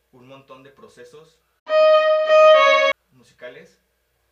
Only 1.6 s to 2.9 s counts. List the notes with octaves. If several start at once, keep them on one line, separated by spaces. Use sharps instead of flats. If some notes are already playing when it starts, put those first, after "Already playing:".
D#5
D#5
C#5